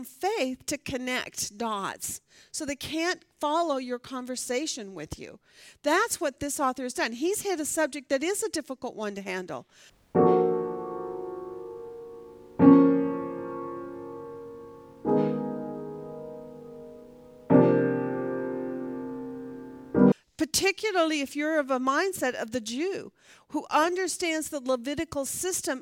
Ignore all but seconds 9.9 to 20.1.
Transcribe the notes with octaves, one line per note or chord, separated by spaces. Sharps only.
F3 A#3 D4 F#4 A4
F3 A#3 C#4
D#3 G#3 B3 D#4 G#4
C3 F3 A#3 D4
D#3 G3 B3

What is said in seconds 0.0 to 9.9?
faith to connect dots, so they can't follow your conversation with you. That's what this author has done. He's hit a subject that is a difficult one to handle